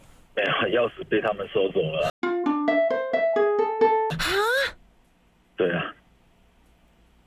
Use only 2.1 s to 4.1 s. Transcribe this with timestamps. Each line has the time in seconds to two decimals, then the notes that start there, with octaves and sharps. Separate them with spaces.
2.23 F4
2.46 D4
2.68 E5
2.90 C5
3.13 E5
3.36 G#4
3.59 A4
3.81 A4